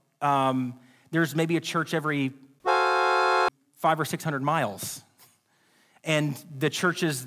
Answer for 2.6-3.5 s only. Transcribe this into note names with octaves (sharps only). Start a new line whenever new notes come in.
F#4 A4 C5 F5 G#5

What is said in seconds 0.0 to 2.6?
um, there's maybe a church every